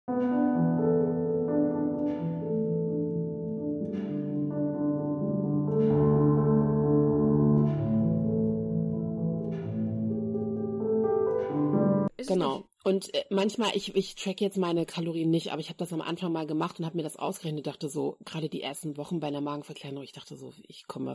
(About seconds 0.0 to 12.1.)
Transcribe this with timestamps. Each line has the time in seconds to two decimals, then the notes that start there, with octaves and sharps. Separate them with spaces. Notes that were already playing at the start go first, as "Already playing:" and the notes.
0.08 B3
0.31 D4
0.55 E3
0.78 A4
1.01 A4
1.24 B3
1.48 D4
1.71 D4
1.94 D4
2.18 E3
2.41 A3
2.65 E3
2.88 D4
3.11 E3
3.34 A3
3.57 D4
3.80 G3
4.04 D3
4.28 D3
4.50 D4
4.74 D3
4.97 D3
5.21 G3
5.44 D3
5.67 A3
5.90 D2
6.14 D3
6.37 A3
6.61 A3
6.84 D3
7.07 D2
7.30 D2
7.54 E4
7.77 A2
8.00 E3
8.23 A3
8.46 A3
8.70 E3
8.93 E4
9.17 E3
9.40 G4
9.63 A2
9.87 A2
10.10 G4
10.34 G4
10.56 G4
10.80 A3
11.04 G4
11.26 B4
11.50 D3
11.73 G3